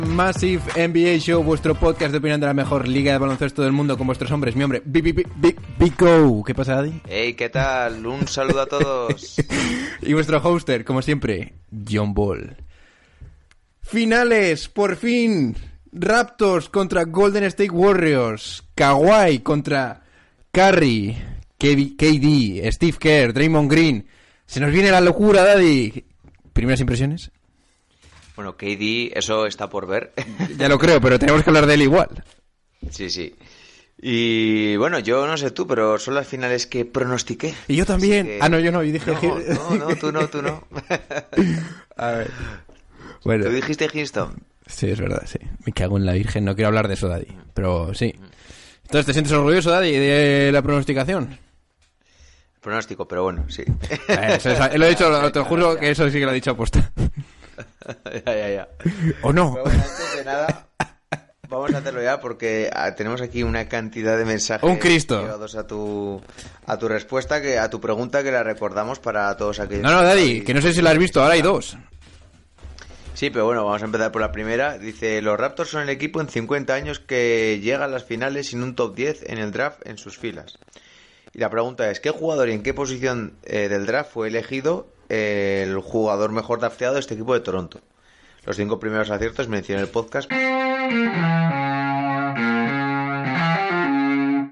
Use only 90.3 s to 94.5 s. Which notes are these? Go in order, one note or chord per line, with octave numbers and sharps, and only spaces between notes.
C4
A#3
G3
F3
E3
C#3
A#2
C#3
C3
F3
E3
G3
F3
C#3